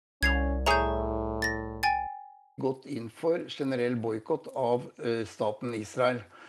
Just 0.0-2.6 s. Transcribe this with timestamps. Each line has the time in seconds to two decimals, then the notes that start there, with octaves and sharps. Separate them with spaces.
0.23 C2 C#4 G#6 C7 F7
0.66 A2 G#4 C#5 E5 A#5 G6
1.42 A6 A#6
1.83 G5 G#5 A6